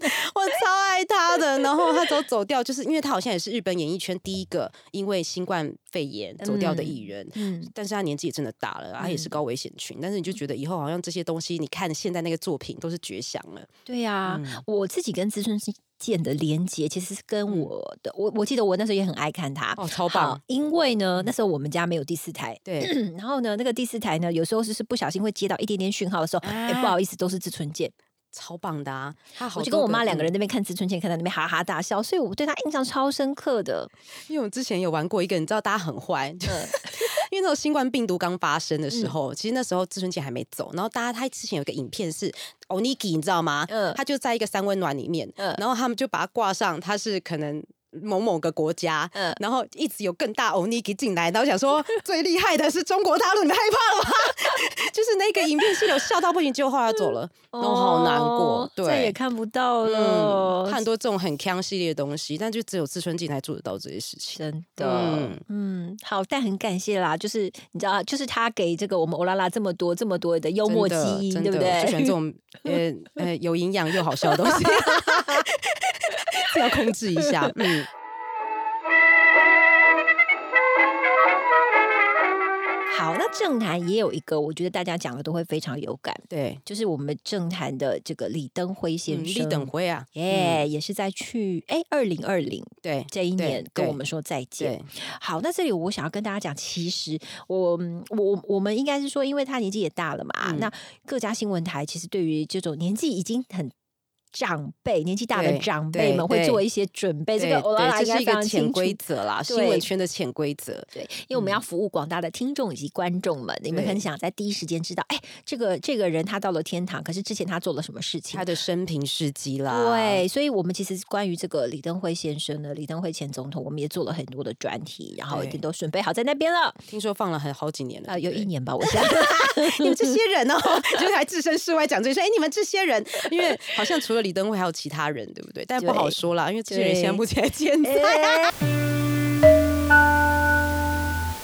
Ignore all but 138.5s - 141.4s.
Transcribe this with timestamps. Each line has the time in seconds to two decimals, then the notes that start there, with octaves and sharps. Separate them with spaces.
138.61 B2 D4
139.43 E2 D#5
139.90 A5 F#6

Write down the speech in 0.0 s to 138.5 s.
我超爱他的。然后他走走掉，就是因为他好像也是日本演艺圈第一个因为新冠肺炎走掉的艺人。嗯，但是他年纪也真的大了，他也是高危险群。但是你就觉得以后好像这些东西，你看现在那个作品都是绝响了。对呀，我自己跟资深是。剑的连接其实是跟我的，我我记得我那时候也很爱看他哦，超棒！因为呢，那时候我们家没有第四台，对。然后呢，那个第四台呢，有时候就是不小心会接到一点点讯号的时候，哎，不好意思，都是志春剑，超棒的啊！我就跟我妈两个人那边看志春剑，看到那边哈哈大笑，所以我对他印象超深刻的。因为我之前有玩过一个，你知道，大家很坏，就因为那种新冠病毒刚发生的时候，其实那时候志春姐还没走，然后大家他之前有个影片是。o n i k i，你知道吗？嗯，他就在一个三温暖里面，嗯，然后他们就把它挂上，它是可能。某某个国家，嗯，然后一直有更大欧尼给进来，然后想说 最厉害的是中国大陆，你们害怕了吗？就是那个影片是有笑到不行，结果后来走了，然后好难过，对，再也看不到了。很多这种很强系列的东西，但就只有自春进才做得到这些事情，真的。嗯，好，但很感谢啦，就是你知道，就是他给这个我们欧拉拉这么多这么多的幽默基因，对不对？就喜欢这种呃 呃有营养又好笑的东西。要控制一下，嗯。好，那政坛也有一个，我觉得大家讲的都会非常有感，对，就是我们政坛的这个李登辉先生，李登辉啊，耶，也是在去哎二零二零对这一年跟我们说再见。好，那这里我想要跟大家讲，其实我我我们应该是说，因为他年纪也大了嘛，那各家新闻台其实对于这种年纪已经很。长辈年纪大的长辈们会做一些准备，这个这是一个潜规则啦，新闻圈的潜规则。对，因为我们要服务广大的听众以及观众们，你们很想在第一时间知道，哎，这个这个人他到了天堂，可是之前他做了什么事情，他的生平事迹啦。对，所以我们其实关于这个李登辉先生呢，李登辉前总统，我们也做了很多的专题，然后已经都准备好在那边了。听说放了很好几年了，有一年吧，我想。你们这些人哦，就还置身事外讲这些，哎，你们这些人，因为好像除了李登辉，还有其他。他人对不对？但不好说啦，因为这些人现在目前还健在，